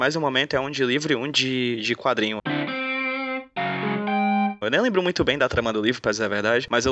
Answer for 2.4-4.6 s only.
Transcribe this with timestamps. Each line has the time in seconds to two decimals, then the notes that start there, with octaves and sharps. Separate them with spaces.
2.47 D3 C4 E4
2.68 C4 D7
3.57 C#3 F#3 F5
3.83 G#3
4.08 G#3 G5